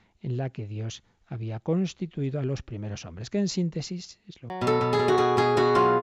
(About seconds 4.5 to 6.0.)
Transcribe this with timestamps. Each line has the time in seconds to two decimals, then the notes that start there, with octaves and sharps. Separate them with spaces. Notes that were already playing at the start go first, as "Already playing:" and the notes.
Already playing: F#3
4.61 B2
4.67 A4
4.81 B2
4.93 G#4
4.99 B2
5.08 F#4
5.18 B2 G#4
5.37 B2 G#4
5.57 B2 F#4
5.75 F#3 F4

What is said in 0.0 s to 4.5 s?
en la que Dios había constituido a los primeros hombres, que en síntesis es lo